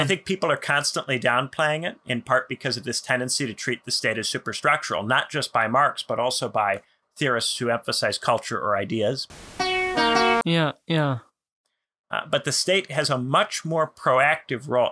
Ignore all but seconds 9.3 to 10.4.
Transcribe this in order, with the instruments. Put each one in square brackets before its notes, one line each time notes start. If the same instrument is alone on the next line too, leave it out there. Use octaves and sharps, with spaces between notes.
[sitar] F#4
[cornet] A#3 [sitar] D#4
[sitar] F#4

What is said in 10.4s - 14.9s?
Yeah, yeah. Uh, but the state has a much more proactive role.